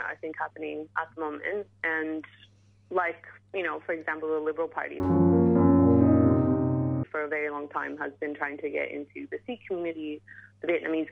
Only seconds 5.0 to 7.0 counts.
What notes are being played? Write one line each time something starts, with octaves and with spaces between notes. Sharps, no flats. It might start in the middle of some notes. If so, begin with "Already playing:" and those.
Already playing: F#2 F#4
F3
A#3
F#2
A#2
D#4
C3
C3